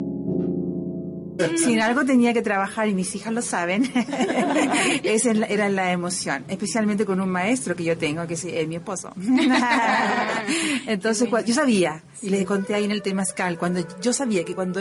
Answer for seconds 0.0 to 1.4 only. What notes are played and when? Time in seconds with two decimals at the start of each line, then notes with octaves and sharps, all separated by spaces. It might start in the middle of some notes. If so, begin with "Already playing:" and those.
Already playing: C2 C3 F3 G#3 C#4
0.27 F#2 D3 F3 G#3 C4